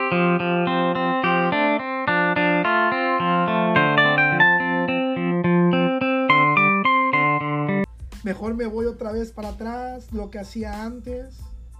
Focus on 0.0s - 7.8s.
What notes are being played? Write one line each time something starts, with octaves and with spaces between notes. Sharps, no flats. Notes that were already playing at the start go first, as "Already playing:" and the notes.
Already playing: C4 G4
F3
F3
C4
C4
F3 G4
A3 D4
C4
F3 D4
F3 D4
A3 F4
C4
F3
A3
D3 C5
D5
C4
G5
F3
A5
C4
C4
F3
F3
C4
C4
D3 C6
G3 D6
C4 C6
D3 C6
D3
G3